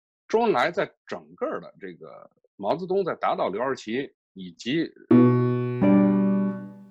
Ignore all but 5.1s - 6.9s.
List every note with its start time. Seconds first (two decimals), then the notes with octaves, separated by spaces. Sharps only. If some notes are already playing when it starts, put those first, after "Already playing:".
5.11 B2
5.82 G3 D4 D5